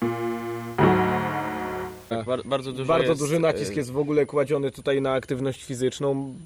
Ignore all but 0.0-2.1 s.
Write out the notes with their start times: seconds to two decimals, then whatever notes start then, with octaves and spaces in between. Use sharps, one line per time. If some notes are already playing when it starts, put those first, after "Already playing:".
0.02 A#2
0.78 D2 G#2 F#3